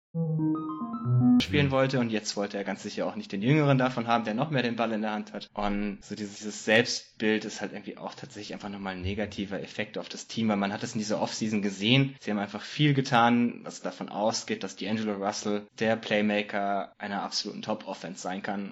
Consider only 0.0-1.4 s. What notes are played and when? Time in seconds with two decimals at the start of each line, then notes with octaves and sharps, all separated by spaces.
0.14 E3
0.26 D#3
0.39 D#4
0.55 D#6
0.69 C6
0.81 A#3
0.93 E6
1.05 B2
1.21 B3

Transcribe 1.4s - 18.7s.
spielen wollte und jetzt wollte er ganz sicher auch nicht den Jüngeren davon haben, der noch mehr den Ball in der Hand hat. Und so dieses, dieses Selbstbild ist halt irgendwie auch tatsächlich einfach nochmal ein negativer Effekt auf das Team, weil man hat es in dieser Offseason gesehen. Sie haben einfach viel getan, was davon ausgeht, dass D'Angelo Russell der Playmaker einer absoluten Top-Offense sein kann.